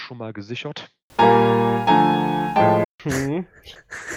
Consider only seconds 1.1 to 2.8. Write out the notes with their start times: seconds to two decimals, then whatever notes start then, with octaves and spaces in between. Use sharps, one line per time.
1.19 A#2 G3 A#3 G#5 A#5
1.87 D3 F3 A3 G#5 A#5
2.56 A2 F3 G#3 G5 A5